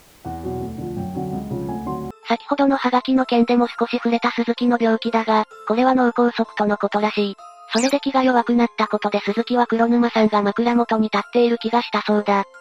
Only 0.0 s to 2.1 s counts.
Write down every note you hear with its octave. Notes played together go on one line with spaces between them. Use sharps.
E2 F#5
B2 F#3
D2
D3 F3
F#2 G5
D3 F#3
C#2
C#3 F3
D2 G#5
D3 F#3 C6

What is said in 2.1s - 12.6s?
先ほどのハガキの件でも少し触れた鈴木の病気だが、これは脳梗塞とのことらしい。それで気が弱くなったことで鈴木は黒沼さんが枕元に立っている気がしたそうだ。